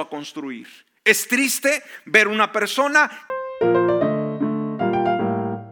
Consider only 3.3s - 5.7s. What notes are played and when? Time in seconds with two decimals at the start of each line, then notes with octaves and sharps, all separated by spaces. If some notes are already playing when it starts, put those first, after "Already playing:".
Already playing: C5
3.61 A#2 F3 A#3 A#4
3.75 C5
3.88 D5
4.01 D3 A3 D#5
4.40 D3 A3
4.79 A#2 G3 A#3 F5
4.93 G5
5.06 F5
5.19 A2 G3 A#3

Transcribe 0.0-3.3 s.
a construir. Es triste ver una persona